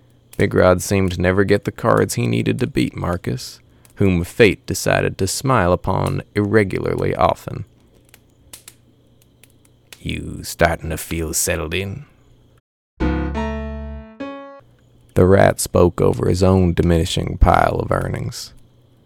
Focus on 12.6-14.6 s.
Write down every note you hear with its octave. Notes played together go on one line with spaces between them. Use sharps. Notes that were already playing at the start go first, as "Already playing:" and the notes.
C#2 G#2 F3 B3
A3 A#5
C#4